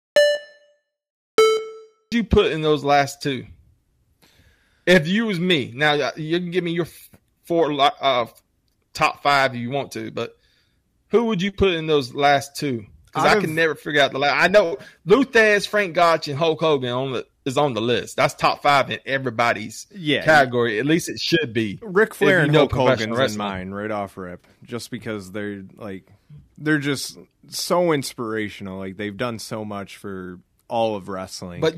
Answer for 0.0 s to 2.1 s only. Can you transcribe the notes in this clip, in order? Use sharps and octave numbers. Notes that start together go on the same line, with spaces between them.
D5
A4